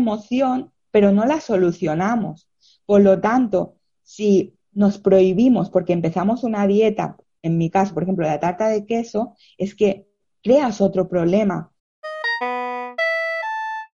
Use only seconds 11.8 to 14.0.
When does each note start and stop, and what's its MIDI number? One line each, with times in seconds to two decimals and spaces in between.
12.04 12.24 75
12.24 12.36 82
12.41 12.90 59
12.99 13.39 76
13.42 13.80 81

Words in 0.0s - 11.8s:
emoción, pero no la solucionamos. Por lo tanto, si nos prohibimos porque empezamos una dieta, en mi caso, por ejemplo, la tarta de queso, es que creas otro problema,